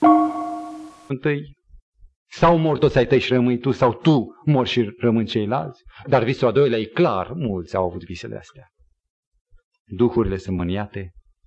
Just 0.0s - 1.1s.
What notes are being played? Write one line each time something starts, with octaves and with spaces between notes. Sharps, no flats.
D#4 F5 C#6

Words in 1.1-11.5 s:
întâi, sau mor toți ai tăi și rămâi tu, sau tu mor și rămân ceilalți. Dar visul a doilea e clar, mulți au avut visele astea. Duhurile sunt mâniate,